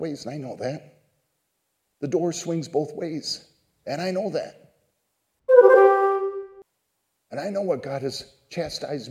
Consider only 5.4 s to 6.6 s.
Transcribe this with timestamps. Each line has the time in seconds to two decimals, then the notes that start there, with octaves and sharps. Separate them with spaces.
5.49 C5
5.55 B4
5.62 G4
5.68 C5
5.75 G4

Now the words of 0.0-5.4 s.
ways, and I know that. The door swings both ways, and I know that.